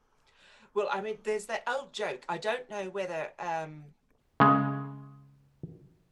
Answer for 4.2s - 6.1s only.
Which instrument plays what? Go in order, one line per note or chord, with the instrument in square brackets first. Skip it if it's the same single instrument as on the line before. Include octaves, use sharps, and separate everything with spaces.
[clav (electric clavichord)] C#3 G#3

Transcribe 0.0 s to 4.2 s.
Well, I mean, there's that old joke. I don't know whether um,